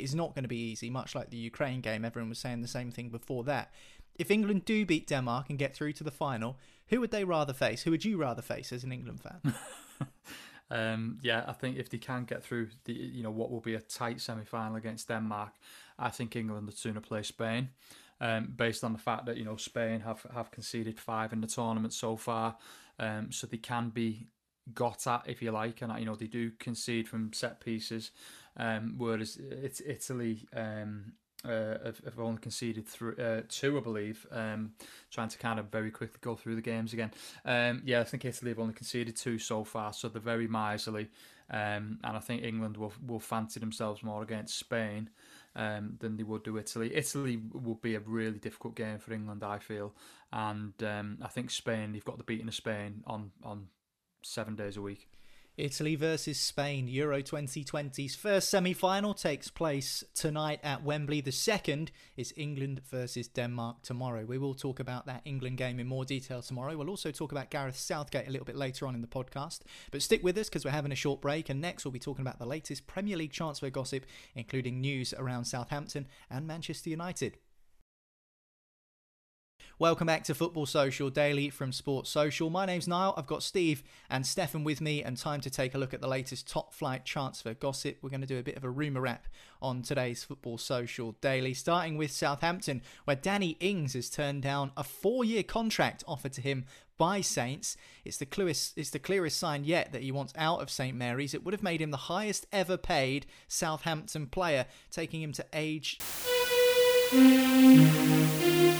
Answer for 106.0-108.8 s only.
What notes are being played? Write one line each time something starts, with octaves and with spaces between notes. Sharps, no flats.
B4
C4
D#3
F4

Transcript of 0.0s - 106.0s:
is not going to be easy, much like the Ukraine game. Everyone was saying the same thing before that. If England do beat Denmark and get through to the final, who would they rather face? Who would you rather face as an England fan? um, yeah, I think if they can get through the, you know, what will be a tight semi-final against Denmark, I think England would sooner play Spain. Um, based on the fact that you know Spain have have conceded five in the tournament so far, um, so they can be got at if you like, and you know they do concede from set pieces, um, whereas it's Italy um, uh, have, only conceded through, uh, two, I believe, um, trying to kind of very quickly go through the games again. Um, yeah, I think Italy have only conceded two so far, so they're very miserly. Um, and I think England will will fancy themselves more against Spain um, than they would do Italy. Italy will be a really difficult game for England, I feel, and um, I think Spain. You've got the beating of Spain on on seven days a week. Italy versus Spain, Euro 2020's first semi final takes place tonight at Wembley. The second is England versus Denmark tomorrow. We will talk about that England game in more detail tomorrow. We'll also talk about Gareth Southgate a little bit later on in the podcast. But stick with us because we're having a short break, and next we'll be talking about the latest Premier League transfer gossip, including news around Southampton and Manchester United. Welcome back to Football Social Daily from Sports Social. My name's Niall. I've got Steve and Stefan with me, and time to take a look at the latest top flight transfer gossip. We're going to do a bit of a rumour wrap on today's Football Social Daily, starting with Southampton, where Danny Ings has turned down a four year contract offered to him by Saints. It's the clearest, it's the clearest sign yet that he wants out of St Mary's. It would have made him the highest ever paid Southampton player, taking him to age